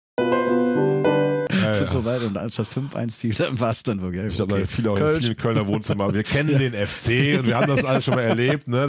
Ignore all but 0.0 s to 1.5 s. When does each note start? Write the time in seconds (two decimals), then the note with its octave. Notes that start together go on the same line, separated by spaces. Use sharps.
0.18 B2 B3 F4 B4
0.32 C5
0.46 B2 B3 F4
0.75 D3 G3 D4 G4
1.04 D3 G3 D4 G4 B4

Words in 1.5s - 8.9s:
Ja, ja, ja. Und so weiter. Und als das 5-1 fiel, dann war es dann wirklich. Ich glaube, okay. viele auch in Kölsch. vielen Kölner Wohnzimmer. Wir kennen den FC und wir haben das alles schon mal erlebt. Ne?